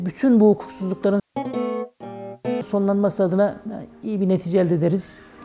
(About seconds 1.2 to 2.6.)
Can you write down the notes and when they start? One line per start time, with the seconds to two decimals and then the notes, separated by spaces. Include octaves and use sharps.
1.36 C#4
1.45 C4
1.53 A3 B3
2.00 A#2 G3
2.45 A3 B3